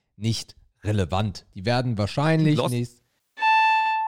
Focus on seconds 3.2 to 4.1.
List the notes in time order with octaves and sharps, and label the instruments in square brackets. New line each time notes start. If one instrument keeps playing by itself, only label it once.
[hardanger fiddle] A5